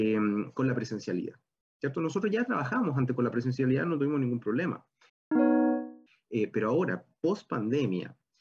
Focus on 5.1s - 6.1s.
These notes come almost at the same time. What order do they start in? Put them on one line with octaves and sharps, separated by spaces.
D#4 B3 C#5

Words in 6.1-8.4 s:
Eh, pero ahora, post pandemia,